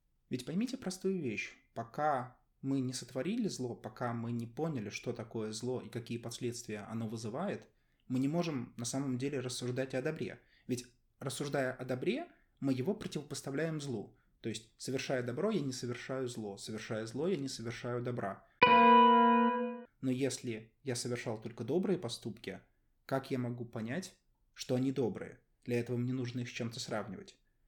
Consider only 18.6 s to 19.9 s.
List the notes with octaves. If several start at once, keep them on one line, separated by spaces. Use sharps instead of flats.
A#3 B4